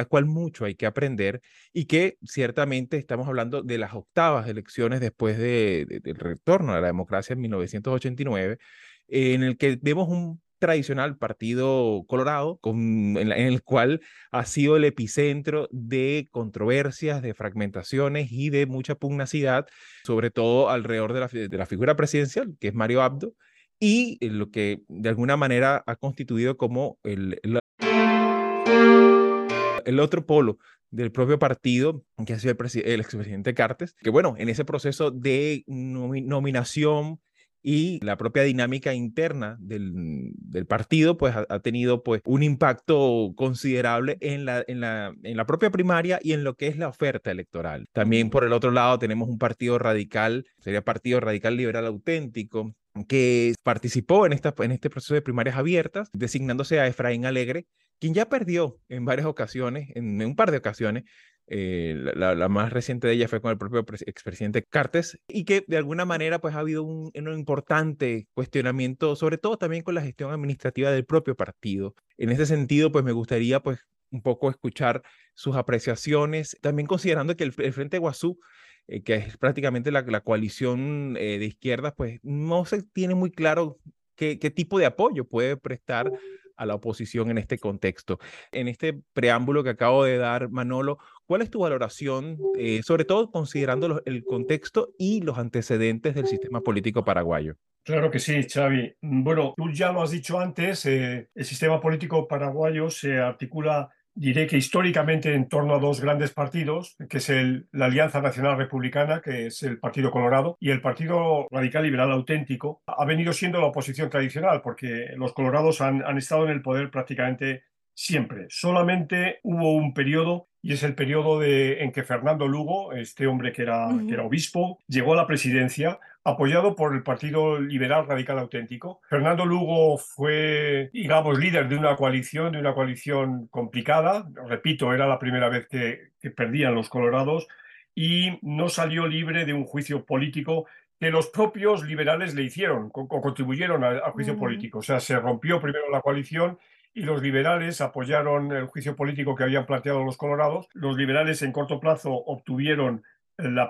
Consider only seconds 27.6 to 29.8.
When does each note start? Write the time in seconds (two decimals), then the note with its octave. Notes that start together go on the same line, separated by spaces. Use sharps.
27.82 G3 A3 A#3 F4 A4
28.66 G3 A#3 D4 G4
29.49 A#2 A3 D4 F4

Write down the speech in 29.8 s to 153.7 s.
otro polo del propio partido, que ha sido el, el expresidente Cartes, que bueno, en ese proceso de nominación y la propia dinámica interna del, del partido pues ha, tenido pues un impacto considerable en la, en, la, en la propia primaria y en lo que es la oferta electoral. También por el otro lado tenemos un partido radical, sería Partido Radical Liberal Auténtico, que participó en, esta, en este proceso de primarias abiertas, designándose a Efraín Alegre, quien ya perdió en varias ocasiones, en un par de ocasiones, eh, la, más reciente de ella fue con el propio expresidente Cartes, y que de alguna manera pues ha habido un, importante cuestionamiento, sobre todo también con la gestión administrativa del propio partido. En ese sentido, pues me gustaría pues un poco escuchar sus apreciaciones, también considerando que el, Frente Guazú, eh, que es prácticamente la, coalición eh, de izquierdas, pues no se tiene muy claro qué, qué tipo de apoyo puede prestar a la oposición en este contexto. En este preámbulo que acabo de dar, Manolo, ¿cuál es tu valoración, eh, sobre todo considerando el contexto y los antecedentes del sistema político paraguayo? Claro que sí, Xavi. Bueno, tú ya lo has dicho antes, eh, el sistema político paraguayo se articula diré que históricamente en torno a dos grandes partidos, que es el, la Alianza Nacional Republicana, que es el Partido Colorado, y el Partido Radical Liberal Auténtico, ha venido siendo la oposición tradicional, porque los colorados han, han estado en el poder prácticamente siempre. Solamente hubo un periodo y es el periodo de, en que Fernando Lugo, este hombre que era, que era obispo, llegó a la presidencia apoyado por el Partido Liberal Radical Auténtico. Fernando Lugo fue, digamos, líder de una coalición, de una coalición complicada. Repito, era la primera vez que, perdían los colorados y no salió libre de un juicio político que los propios liberales le hicieron o contribuyeron al, juicio político. O sea, se rompió primero la coalición y los liberales apoyaron el juicio político que habían planteado los colorados. Los liberales en corto plazo obtuvieron la